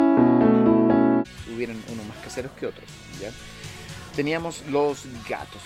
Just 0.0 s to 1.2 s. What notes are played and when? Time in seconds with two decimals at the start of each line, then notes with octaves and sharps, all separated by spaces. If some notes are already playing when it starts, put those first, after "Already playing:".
Already playing: C#4 E4
0.17 B2
0.41 A3
0.66 E4
0.90 C#4